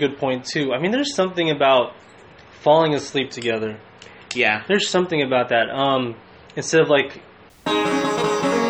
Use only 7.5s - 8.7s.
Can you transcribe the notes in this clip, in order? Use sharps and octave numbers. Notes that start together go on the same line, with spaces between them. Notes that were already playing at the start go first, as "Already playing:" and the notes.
G#3 D#4
F#3
C#4
G#3
A#3
G#3
F#3 C#4
A#3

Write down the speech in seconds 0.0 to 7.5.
good point too. I mean, there's something about falling asleep together. Yeah, There's something about that. Um, instead of like